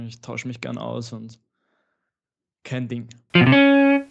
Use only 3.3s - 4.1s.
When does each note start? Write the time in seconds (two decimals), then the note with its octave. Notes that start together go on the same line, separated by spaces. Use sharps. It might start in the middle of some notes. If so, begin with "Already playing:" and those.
3.35 F3
3.41 B2
3.47 C3
3.52 C#4